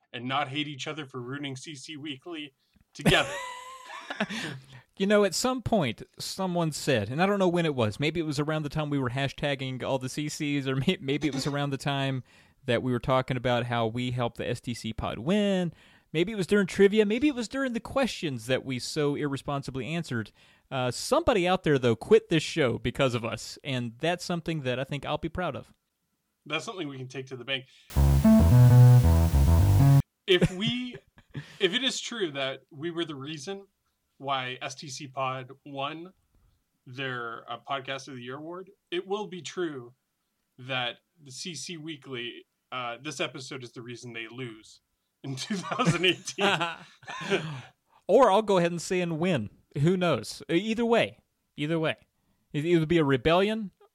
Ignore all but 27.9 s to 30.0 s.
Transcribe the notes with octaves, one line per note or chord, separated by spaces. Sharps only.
C#2
A3
E2
B2
B2
E2
C#2
E2
G1
C#3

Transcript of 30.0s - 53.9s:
If we, if it is true that we were the reason why STC Pod won their uh, Podcast of the Year award, it will be true that the CC Weekly, uh, this episode is the reason they lose in 2018. Or I'll go ahead and say and win. Who knows? Either way, either way, it, it would be a rebellion.